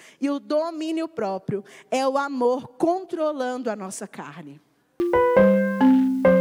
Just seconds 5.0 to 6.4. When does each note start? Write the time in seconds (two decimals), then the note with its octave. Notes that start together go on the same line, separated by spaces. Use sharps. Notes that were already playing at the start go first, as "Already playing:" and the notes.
Already playing: F4
5.13 B4
5.37 G3 C5
5.81 C4
6.25 F#3 C5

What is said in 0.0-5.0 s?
E o domínio próprio é o amor controlando a nossa carne.